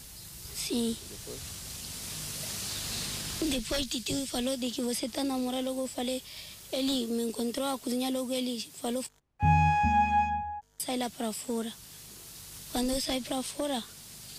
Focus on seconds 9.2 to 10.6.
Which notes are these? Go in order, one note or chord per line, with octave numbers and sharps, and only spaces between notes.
E2 D#3 G#5
D#2 G#3 A#3